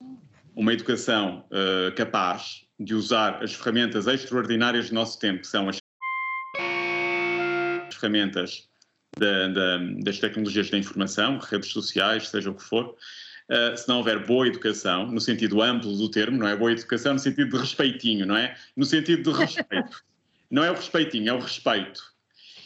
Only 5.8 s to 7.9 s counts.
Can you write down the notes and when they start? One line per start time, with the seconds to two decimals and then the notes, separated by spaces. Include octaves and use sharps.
6.02 C6
6.55 F4 C#5 C#6
7.38 F5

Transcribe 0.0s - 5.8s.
uma educação uh, capaz de usar as ferramentas extraordinárias do nosso tempo, que são as